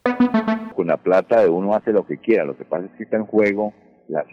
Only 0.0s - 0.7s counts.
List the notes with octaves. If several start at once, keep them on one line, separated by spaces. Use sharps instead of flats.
B3
B3
A3
A3